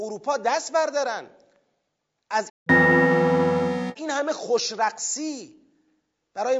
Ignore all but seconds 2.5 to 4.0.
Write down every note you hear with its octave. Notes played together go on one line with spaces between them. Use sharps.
F2 E3 F#3 B3 A#6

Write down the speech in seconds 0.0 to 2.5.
اروپا دست بردارن. از